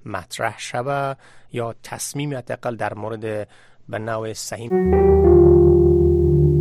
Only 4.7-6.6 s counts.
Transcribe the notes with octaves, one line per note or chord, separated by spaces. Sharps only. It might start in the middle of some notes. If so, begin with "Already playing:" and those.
Already playing: F#3 F#4
D#2
G4
D#2
F4
D3
F#3
D#2
D#2
D3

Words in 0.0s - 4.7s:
مطرح شوه یا تصمیم حداقل در مورد به نوع سهیم